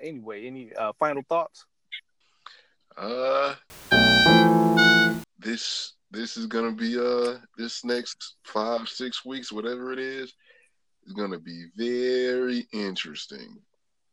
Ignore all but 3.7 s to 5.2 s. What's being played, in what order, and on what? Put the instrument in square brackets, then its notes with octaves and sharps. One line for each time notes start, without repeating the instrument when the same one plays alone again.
[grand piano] B1 A3 [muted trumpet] G5
[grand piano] E3 F3 A3
[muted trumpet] F#5